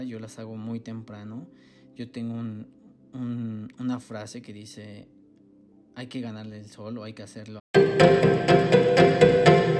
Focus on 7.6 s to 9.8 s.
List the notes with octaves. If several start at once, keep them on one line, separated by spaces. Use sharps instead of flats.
C2 G4
C3 F3 C4 A4
C2
C3 F3 C4
C2 B4
C3 F3 C4
C2 B4
C3 F3 C4 A4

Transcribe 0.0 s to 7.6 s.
yo las hago muy temprano. Yo tengo una frase que dice, hay que ganarle el sol o hay que hacerlo